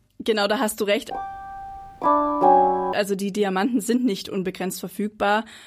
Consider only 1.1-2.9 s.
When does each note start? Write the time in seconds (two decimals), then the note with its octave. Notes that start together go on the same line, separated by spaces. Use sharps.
1.11 G5 D6
2.01 D4 E4 D6
2.41 F#3 C#4 G5 G#5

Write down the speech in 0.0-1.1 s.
Genau, da hast du recht.